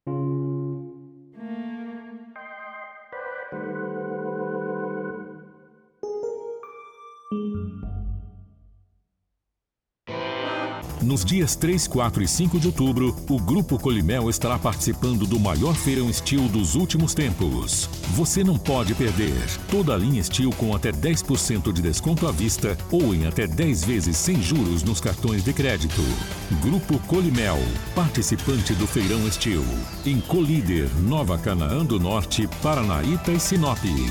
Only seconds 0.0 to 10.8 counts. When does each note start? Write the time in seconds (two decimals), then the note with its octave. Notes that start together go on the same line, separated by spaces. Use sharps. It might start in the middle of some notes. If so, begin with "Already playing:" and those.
0.07 C#3 C#4 F4
1.36 A3 A#3
2.36 D#5 G5 C6
3.12 B4 C5 D5 F#5 G5 B5
3.52 D#3 G3 A3 B4 C5 F#5
6.03 G#4
6.23 A#4
6.63 D6
7.32 G#3
7.54 F#2
7.83 G1
10.09 A2 C3 E3 B4 B5
10.43 C4 D4 D#4